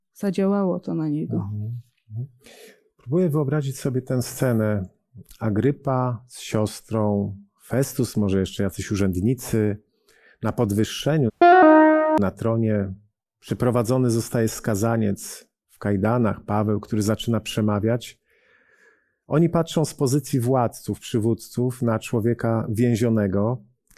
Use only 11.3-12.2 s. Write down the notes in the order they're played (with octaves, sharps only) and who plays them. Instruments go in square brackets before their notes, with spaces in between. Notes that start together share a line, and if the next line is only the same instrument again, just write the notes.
[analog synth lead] F4
F#4
D#4